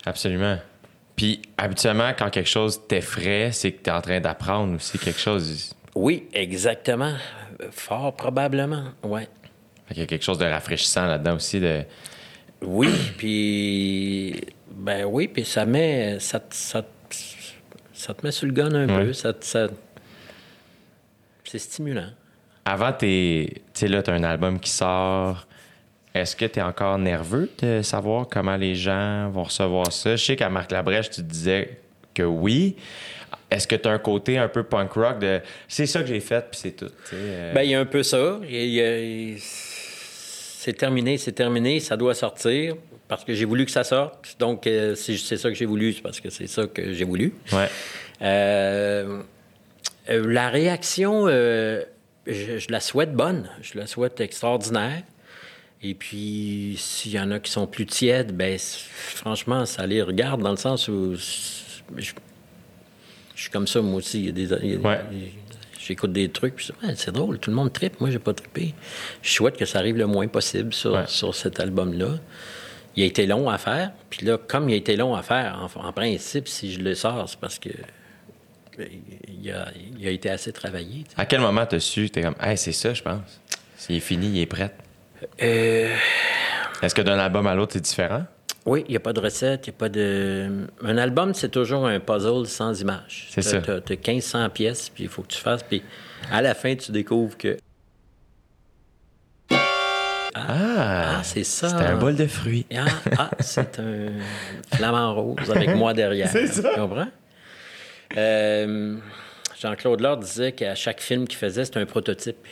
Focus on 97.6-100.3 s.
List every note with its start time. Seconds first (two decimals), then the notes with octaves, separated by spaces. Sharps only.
99.51 G4 C#5 D5 F5 G5